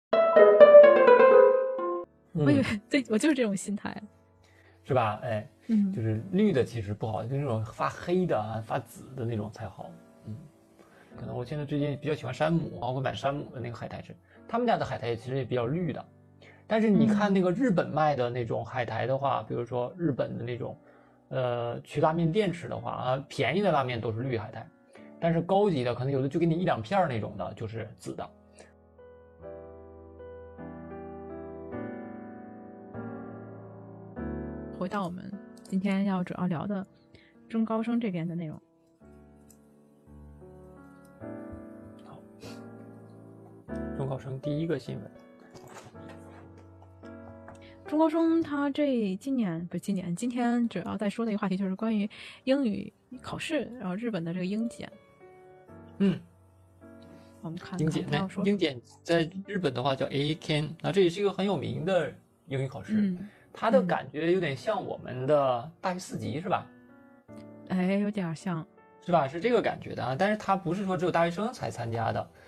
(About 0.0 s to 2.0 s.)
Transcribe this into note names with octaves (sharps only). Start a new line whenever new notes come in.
E5
G#4 B4 D#5
D5
F4 C#5
C5
B4
C5
G#4 B4
F4